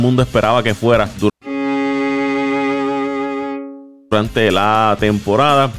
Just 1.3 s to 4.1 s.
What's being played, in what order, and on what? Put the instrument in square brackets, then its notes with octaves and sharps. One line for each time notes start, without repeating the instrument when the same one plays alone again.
[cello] C#4 G#4